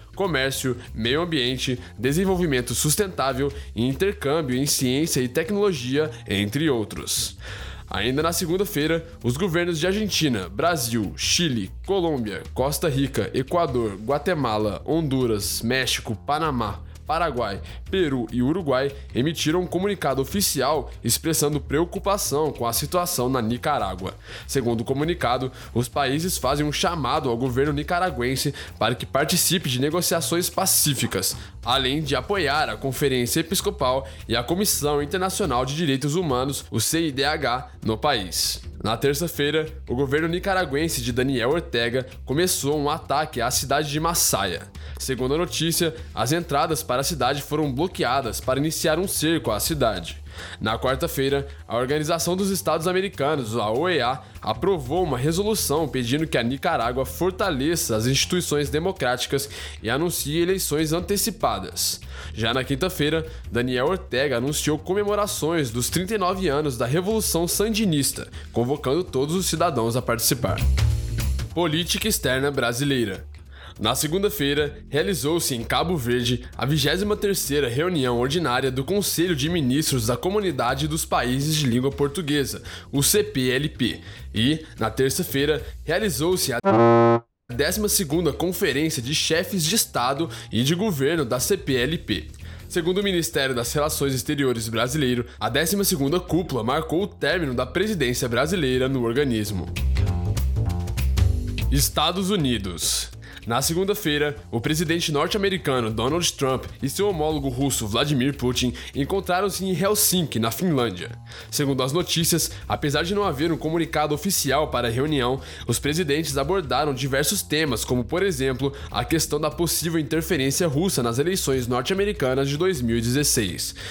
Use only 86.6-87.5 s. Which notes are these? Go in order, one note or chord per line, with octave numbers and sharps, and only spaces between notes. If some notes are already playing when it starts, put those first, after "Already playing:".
G3
A2
A#2